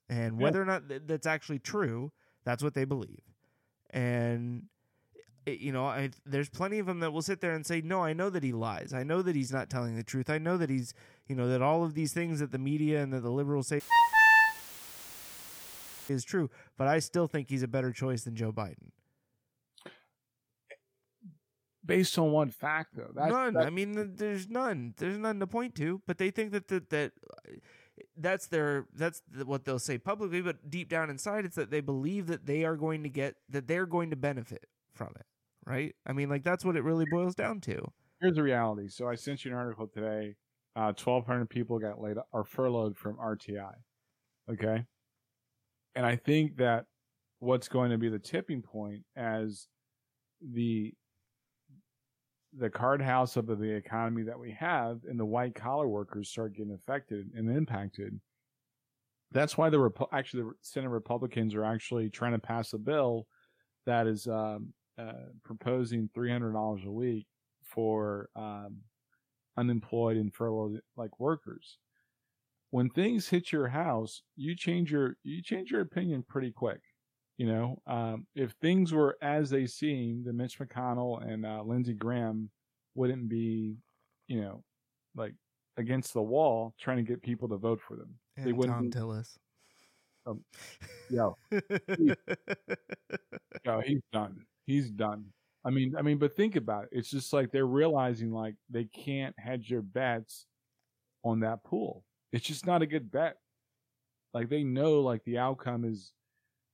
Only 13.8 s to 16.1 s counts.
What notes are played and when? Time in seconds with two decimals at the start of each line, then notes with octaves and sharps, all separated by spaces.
13.91 A#5
14.14 A5